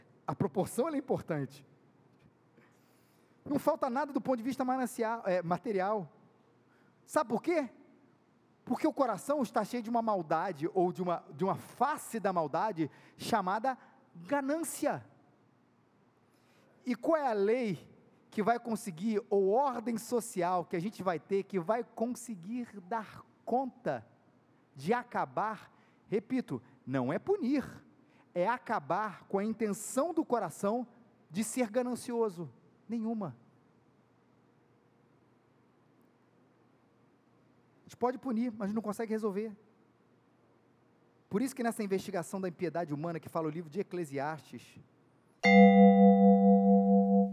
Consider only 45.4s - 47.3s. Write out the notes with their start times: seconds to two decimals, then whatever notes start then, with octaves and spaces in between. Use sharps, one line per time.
45.43 G3 B4 F5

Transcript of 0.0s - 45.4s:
a proporção é importante. Não falta nada do ponto de vista é, material. Sabe por quê? Porque o coração está cheio de uma maldade, ou de uma, de uma face da maldade, chamada ganância. E qual é a lei que vai conseguir, ou ordem social que a gente vai ter, que vai conseguir dar conta de acabar? Repito, não é punir, é acabar com a intenção do coração de ser ganancioso. Nenhuma. A gente pode punir, mas não consegue resolver. Por isso que nessa investigação da impiedade humana que fala o livro de Eclesiastes,